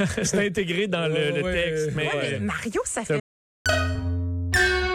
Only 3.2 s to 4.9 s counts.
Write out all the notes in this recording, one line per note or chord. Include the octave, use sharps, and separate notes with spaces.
F2 D#5 F#6
F2
C#2 F#4 G6 A6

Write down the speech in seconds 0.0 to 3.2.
C'est intégré dans le, le Ouais, texte, mais, ouais, mais Mario, ça c'est fait un